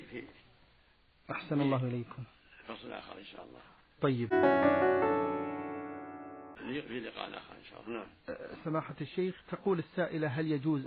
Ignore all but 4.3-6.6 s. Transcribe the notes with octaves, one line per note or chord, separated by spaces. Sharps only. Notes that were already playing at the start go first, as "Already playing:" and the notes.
Already playing: E4 F#4
C#4
D4
F#4
A4